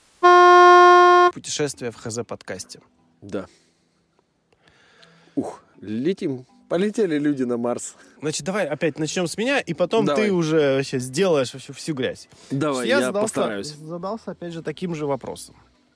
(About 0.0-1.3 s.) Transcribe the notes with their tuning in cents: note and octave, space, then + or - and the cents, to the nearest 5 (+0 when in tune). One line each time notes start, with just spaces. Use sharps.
F4 +30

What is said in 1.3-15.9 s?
путешествия в ХЗ-подкасте. Да. Ух, летим. Полетели люди на Марс. Значит, давай опять начнем с меня, и потом Давай. ты уже вообще сделаешь вообще всю грязь. Давай, я я, задался, постараюсь. задался, опять же, таким же вопросом.